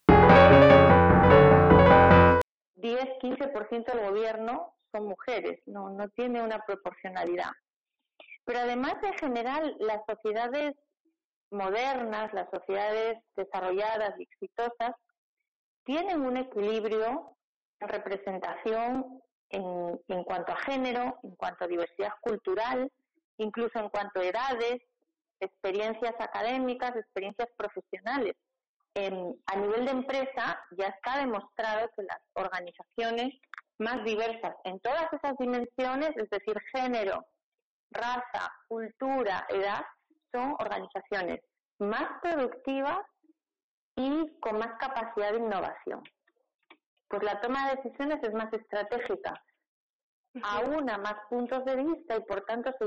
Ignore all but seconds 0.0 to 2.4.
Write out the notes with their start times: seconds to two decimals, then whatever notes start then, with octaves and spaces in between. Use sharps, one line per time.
0.09 F1 G#4
0.23 B4
0.29 F2
0.35 C#5
0.44 D5
0.50 C#3 C#5
0.62 D5
0.70 F2 C#5
0.90 F2 B4
1.09 F#1
1.23 B4
1.30 D3 C#5
1.51 F2
1.70 F1 B4
1.79 C#5
1.86 F2 B4
2.11 F2 B4